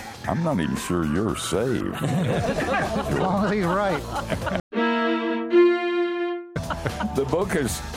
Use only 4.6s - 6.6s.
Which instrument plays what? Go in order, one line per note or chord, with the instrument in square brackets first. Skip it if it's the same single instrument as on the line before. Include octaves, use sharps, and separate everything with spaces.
[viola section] A#3 E4
F4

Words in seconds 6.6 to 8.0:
the book is